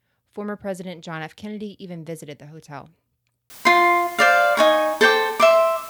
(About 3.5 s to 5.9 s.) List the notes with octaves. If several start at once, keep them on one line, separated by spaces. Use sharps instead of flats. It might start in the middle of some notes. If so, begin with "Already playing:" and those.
F4 C6
C5 D5 F5
D#4 G#5 C#6
A4 C5 G5 D6
E5 C6 D6